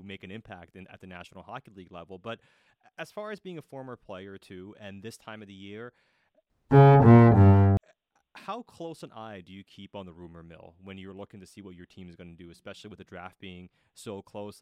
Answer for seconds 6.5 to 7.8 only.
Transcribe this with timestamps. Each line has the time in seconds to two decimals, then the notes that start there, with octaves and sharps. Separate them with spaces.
6.71 C#3
7.04 A#2
7.36 G2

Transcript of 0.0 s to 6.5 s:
make an impact in, at the National Hockey League level. But as far as being a former player too, and this time of the year,